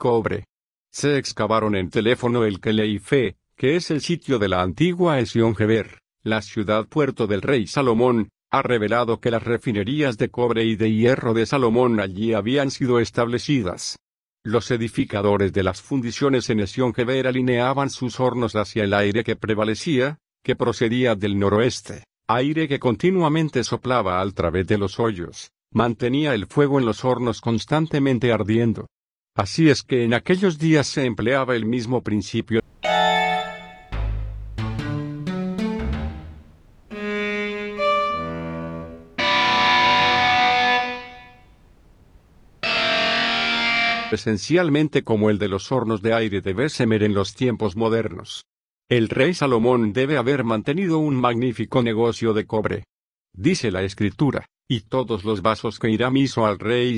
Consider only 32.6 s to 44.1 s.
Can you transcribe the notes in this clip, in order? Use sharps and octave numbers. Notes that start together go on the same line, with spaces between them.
F3 A4 D#5 E5 F#5 G#5 A6
G#1
A2
D3
F#3
A3
C2
D#2
G#3
D5
E2
B3 D5
A#3 E5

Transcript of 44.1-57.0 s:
esencialmente como el de los hornos de aire de Bessemer en los tiempos modernos. El rey Salomón debe haber mantenido un magnífico negocio de cobre. Dice la escritura, y todos los vasos que Hiram hizo al rey